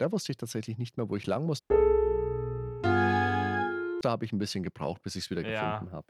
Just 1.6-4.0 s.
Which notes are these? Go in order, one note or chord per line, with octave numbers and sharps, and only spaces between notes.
B1 G#4 A4
G2 B3 F4 G#5 G#6